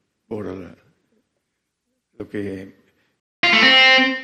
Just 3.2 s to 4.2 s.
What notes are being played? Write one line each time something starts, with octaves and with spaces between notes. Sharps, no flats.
F4
A3
C4